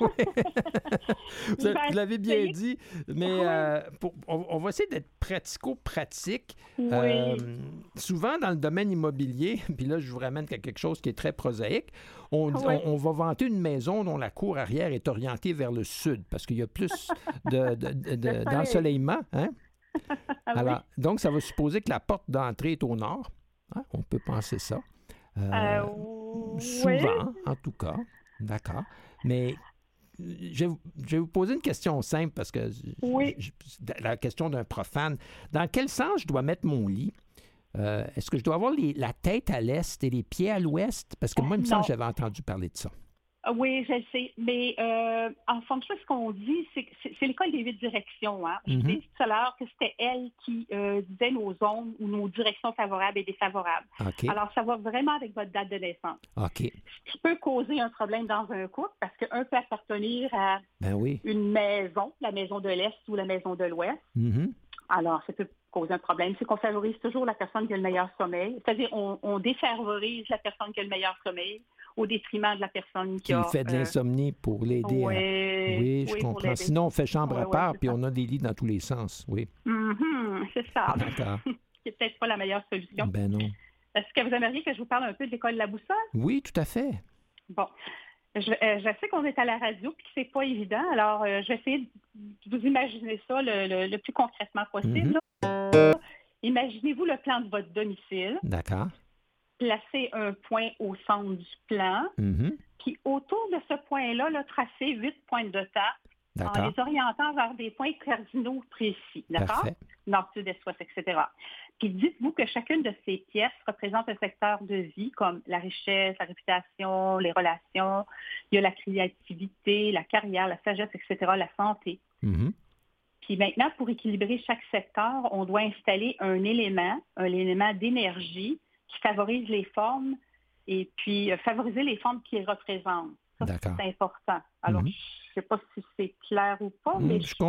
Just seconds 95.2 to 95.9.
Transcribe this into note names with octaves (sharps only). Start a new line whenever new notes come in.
G3
D#3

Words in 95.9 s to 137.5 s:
Mm-hmm. Imaginez-vous le plan de votre domicile. D'accord. Placez un point au centre du plan. Mm-hmm. Puis autour de ce point-là, là, tracez huit points de temps en les orientant vers des points cardinaux précis. D'accord? Nord, sud, est, ouest, etc. Puis dites-vous que chacune de ces pièces représente un secteur de vie comme la richesse, la réputation, les relations. Il y a la créativité, la carrière, la sagesse, etc., la santé. Mm-hmm. Puis maintenant, pour équilibrer chaque secteur, on doit installer un élément, un élément d'énergie qui favorise les formes et puis euh, favoriser les formes qui représentent. Ça, c'est important. Alors, mhm. je ne sais pas si c'est clair ou pas, mais je.